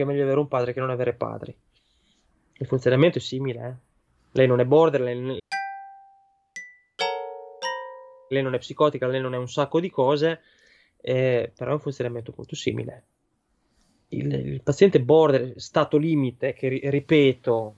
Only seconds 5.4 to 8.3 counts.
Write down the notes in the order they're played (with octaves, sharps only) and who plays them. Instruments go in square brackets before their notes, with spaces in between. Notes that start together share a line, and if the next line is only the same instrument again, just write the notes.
[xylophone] G5 G6 B6
B6
A4 A#4 C#5 F#5 A5 A#5
C5 A#5 B5 A#6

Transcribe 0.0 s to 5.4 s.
è meglio avere un padre che non avere padri. Il funzionamento è simile, eh? Lei non è border, lei,